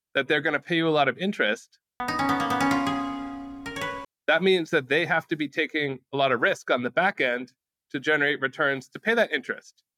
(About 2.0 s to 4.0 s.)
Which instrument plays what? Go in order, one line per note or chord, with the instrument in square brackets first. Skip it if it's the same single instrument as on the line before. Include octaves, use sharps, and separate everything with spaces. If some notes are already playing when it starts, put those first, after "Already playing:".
Already playing: [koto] B3
D#4
C#4
B3
A#3
B3
C#4
F4
G#4
A#4
C#5
B4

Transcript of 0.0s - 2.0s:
that they're going to pay you a lot of interest,